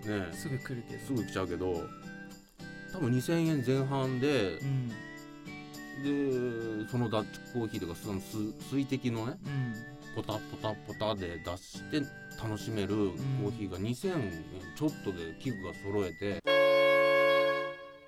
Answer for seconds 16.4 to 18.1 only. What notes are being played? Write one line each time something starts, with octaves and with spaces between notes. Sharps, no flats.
D3 F4 C#5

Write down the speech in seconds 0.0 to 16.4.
かねすぐ来るけど。すぐ来ちゃうけど 多分2000円前半でうん。でそのダッチコーヒーとかその水水滴のねうんポタポタポタで出して 楽しめるコーヒーが2000円。ちょっとで器具が揃えて。